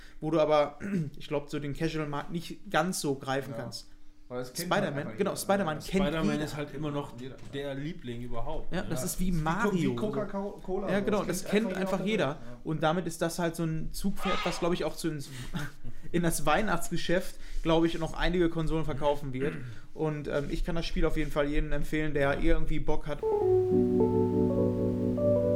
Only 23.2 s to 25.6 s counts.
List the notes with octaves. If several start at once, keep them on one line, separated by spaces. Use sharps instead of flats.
A4
G#4
G#2 F#4
F#3 B3 D4
G#2 A4
F#3 B3 D4
C#5
G#2 B4
F#3 B3 D4
G#2 D5
B4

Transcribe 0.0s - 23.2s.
wo du aber, ich glaube, so den Casual-Markt nicht ganz so greifen Ja. kannst. Halt Spider-Man, einfach genau, jeder. Spider-Man kennt Spider-Man ist halt immer noch Jeder. der Liebling überhaupt. Ja, ne? das ist wie Wie Mario. Coca-Cola. Ja, genau, das kennt einfach jeder. Ja. Und damit ist das halt so ein Zugpferd, was, glaube ich, auch zu ins, in das Weihnachtsgeschäft, glaube ich, noch einige Konsolen verkaufen wird. Und ähm, ich kann das Spiel auf jeden Fall jedem empfehlen, der irgendwie Bock hat